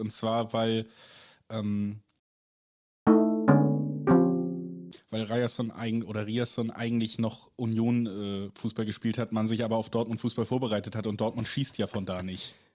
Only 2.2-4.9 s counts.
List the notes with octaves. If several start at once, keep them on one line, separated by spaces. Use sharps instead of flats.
A3 D#4 E4
D3 G#3 B3 C#4
F3 C4 C#4 G4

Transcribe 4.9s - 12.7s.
weil Ryerson eigen, oder Ryerson eigentlich noch Union äh, Fußball gespielt hat, man sich aber auf Dortmund Fußball vorbereitet hat und Dortmund schießt ja von da nicht.